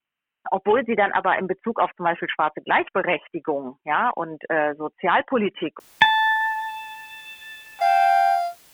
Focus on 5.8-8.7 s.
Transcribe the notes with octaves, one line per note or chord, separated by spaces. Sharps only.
A5
F5 G5